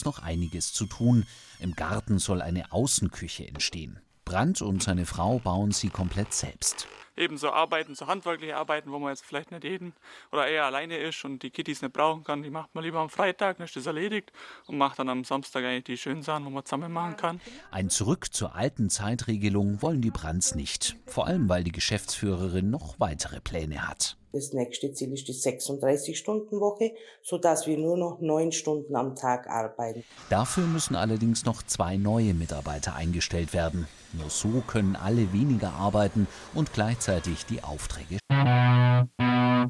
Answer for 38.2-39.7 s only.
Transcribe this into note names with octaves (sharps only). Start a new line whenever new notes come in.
C#3
B2
B2